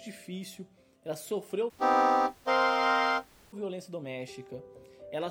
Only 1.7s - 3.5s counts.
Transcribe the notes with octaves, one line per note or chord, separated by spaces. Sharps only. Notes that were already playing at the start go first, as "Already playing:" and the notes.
B3 C4 D#4 G4
C4 A#4 C5 D#5 F5 C6